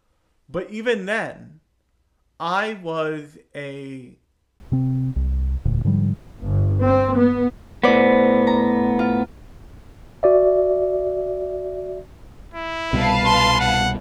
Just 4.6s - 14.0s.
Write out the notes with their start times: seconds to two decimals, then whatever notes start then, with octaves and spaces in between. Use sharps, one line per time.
4.72 C3 C4
5.16 C2
5.65 E1 D2 A#2
5.85 G#2 D3 F3 G3
6.42 G1
6.83 C4
7.17 B3
7.84 A2 B3 C5 D5
8.47 A#5
8.99 F4
10.23 F#4 D5 E5
12.54 E4
12.93 C2 B2 G3 B4 F5 A5
13.26 C6
13.60 F#5